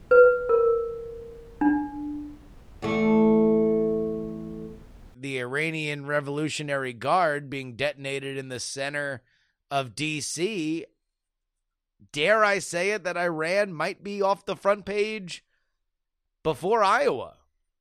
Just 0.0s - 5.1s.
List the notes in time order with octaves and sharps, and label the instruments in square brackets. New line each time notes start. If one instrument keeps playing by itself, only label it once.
[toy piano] B4
A#4
D4
[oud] E2 A3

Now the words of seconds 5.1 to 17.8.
the Iranian Revolutionary Guard being detonated in the center of D.C., dare I say it, that Iran might be off the front page before Iowa,